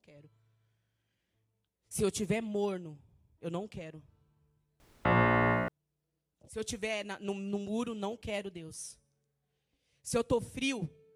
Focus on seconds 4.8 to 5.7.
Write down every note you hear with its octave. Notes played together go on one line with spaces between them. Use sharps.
A#1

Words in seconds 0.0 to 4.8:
quero. Se eu tiver morno, eu não quero.